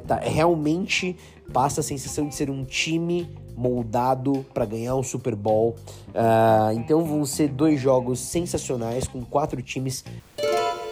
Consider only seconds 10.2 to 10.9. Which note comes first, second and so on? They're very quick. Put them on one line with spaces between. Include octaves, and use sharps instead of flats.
D5 A4 F4 F5 B4